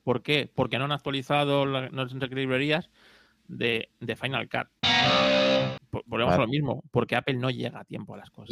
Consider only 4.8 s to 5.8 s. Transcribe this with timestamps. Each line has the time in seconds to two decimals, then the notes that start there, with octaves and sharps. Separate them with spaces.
4.84 A#3 B3
5.02 C2